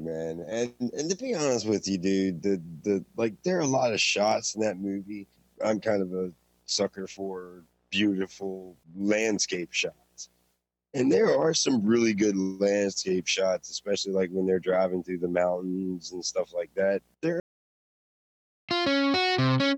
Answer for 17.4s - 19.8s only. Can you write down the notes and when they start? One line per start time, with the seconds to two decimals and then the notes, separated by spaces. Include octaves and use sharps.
18.71 F4
18.86 C#4
19.14 F#4
19.38 C3
19.60 C#4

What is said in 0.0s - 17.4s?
man. And and to be honest with you, dude, the the like there are a lot of shots in that movie. I'm kind of a sucker for beautiful landscape shots. And there are some really good landscape shots, especially like when they're driving through the mountains and stuff like that. There